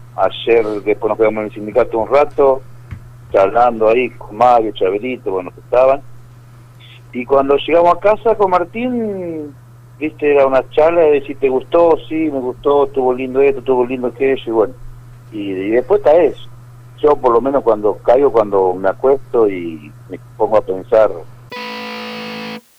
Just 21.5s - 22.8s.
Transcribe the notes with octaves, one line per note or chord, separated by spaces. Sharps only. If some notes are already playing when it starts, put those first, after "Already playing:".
A3 B4